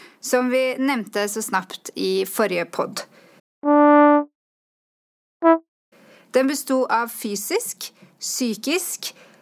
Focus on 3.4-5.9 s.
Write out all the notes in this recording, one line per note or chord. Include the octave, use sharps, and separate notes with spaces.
D4
E4